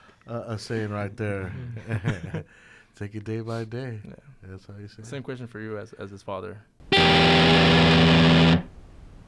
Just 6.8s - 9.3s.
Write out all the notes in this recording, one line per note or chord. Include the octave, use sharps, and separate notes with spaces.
E2 G4